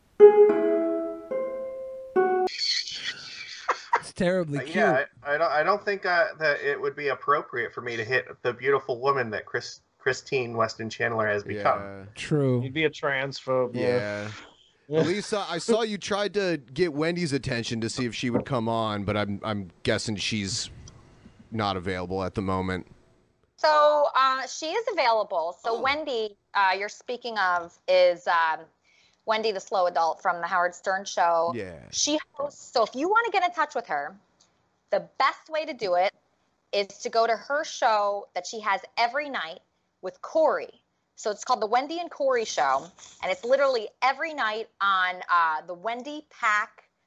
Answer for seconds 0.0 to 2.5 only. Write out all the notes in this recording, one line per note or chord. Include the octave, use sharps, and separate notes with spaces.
G#4
E4
C5
F#4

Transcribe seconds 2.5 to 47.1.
It's terribly cute. yeah, I, I don't. I don't think uh, that it would be appropriate for me to hit the beautiful woman that Chris Christine Weston Chandler has become. Yeah. True. You'd be a transphobe. Yeah. Lisa, I saw you tried to get Wendy's attention to see if she would come on, but I'm I'm guessing she's not available at the moment. So uh, she is available. So Wendy, uh, you're speaking of, is um, Wendy the Slow Adult from the Howard Stern Show. Yeah. She hosts. So if you want to get in touch with her, the best way to do it is to go to her show that she has every night with Corey. So it's called the Wendy and Corey Show, and it's literally every night on uh, the Wendy Pack